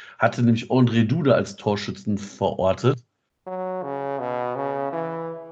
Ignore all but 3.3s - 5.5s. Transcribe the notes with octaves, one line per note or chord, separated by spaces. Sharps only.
F#3
C#3
B2
C#3
E3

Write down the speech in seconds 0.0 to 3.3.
hatte nämlich André Duda als Torschützen verortet.